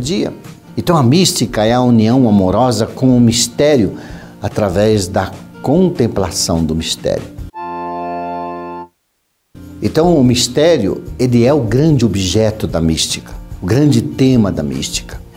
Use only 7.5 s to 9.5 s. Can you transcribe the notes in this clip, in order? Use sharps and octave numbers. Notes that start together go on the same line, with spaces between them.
F2 F4 A5